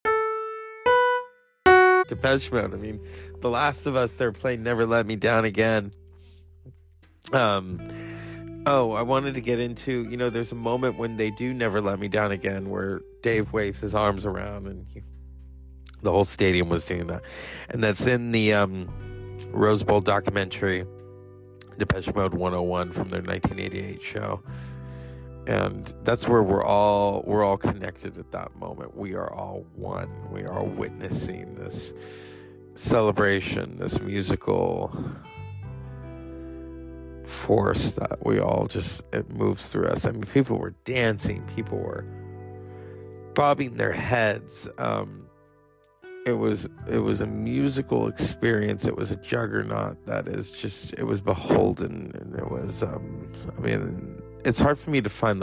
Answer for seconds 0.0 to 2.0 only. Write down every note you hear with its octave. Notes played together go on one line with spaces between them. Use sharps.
A4
B4
F#4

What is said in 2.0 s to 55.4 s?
Depeche Mode. I mean, The Last of Us. They're playing "Never Let Me Down Again." Um, oh, I wanted to get into. You know, there's a moment when they do "Never Let Me Down Again," where Dave waves his arms around and he the whole stadium was doing that. And that's in the um, Rose Bowl documentary, Depeche Mode 101 from their 1988 show. and that's where we're all we're all connected at that moment. We are all one. We are witnessing this celebration this musical force that we all just it moves through us. I mean people were dancing. People were bobbing their heads. Um, it was it was a musical experience it was a juggernaut that is just it was beholden and it was um, i mean it's hard for me to find